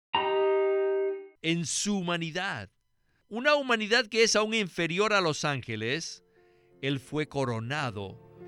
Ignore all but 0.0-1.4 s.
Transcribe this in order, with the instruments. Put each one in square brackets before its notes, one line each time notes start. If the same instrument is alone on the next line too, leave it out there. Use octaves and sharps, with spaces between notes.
[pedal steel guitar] D#4 G4 A#5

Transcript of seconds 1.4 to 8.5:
en su humanidad, una humanidad que es aún inferior a los ángeles, Él fue coronado